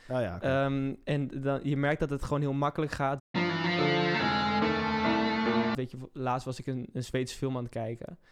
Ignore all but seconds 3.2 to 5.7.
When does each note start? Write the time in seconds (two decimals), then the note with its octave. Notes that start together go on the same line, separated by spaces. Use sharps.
3.35 G2 F3
3.49 E3
3.64 F3
3.79 D3
4.14 A3
4.19 F1 G#3
4.62 D#2 A3
5.04 C2
5.46 A#2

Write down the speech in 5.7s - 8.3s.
Weet je, laatst was ik een, een Zweedse film aan het kijken.